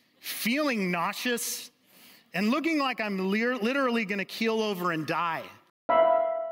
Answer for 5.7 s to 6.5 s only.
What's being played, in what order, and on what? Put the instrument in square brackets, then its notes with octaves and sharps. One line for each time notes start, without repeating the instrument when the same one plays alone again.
[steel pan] E5 F5 B5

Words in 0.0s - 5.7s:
feeling nauseous, and looking like I'm literally gonna keel over and die,